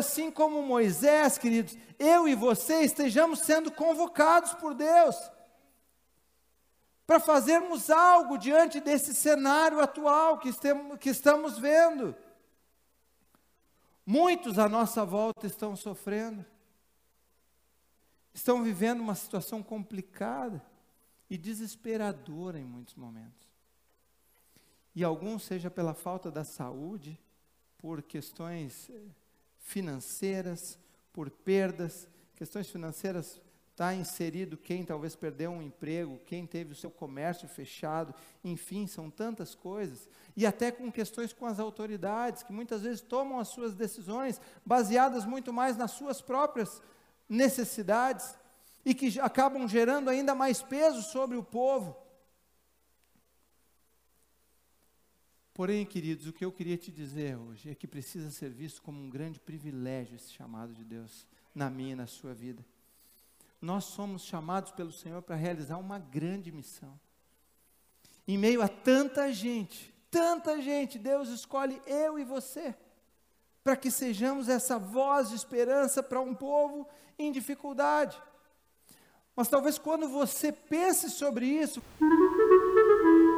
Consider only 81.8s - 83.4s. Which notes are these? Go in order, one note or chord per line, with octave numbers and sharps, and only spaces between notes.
D#4
E4
F#4
A4
F#4
A4
G#4
E4